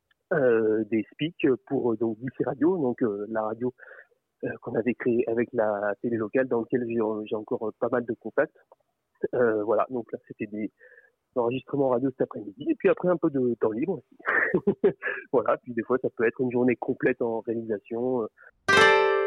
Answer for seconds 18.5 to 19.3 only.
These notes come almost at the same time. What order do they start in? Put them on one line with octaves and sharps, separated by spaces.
G4 C5 A4 D5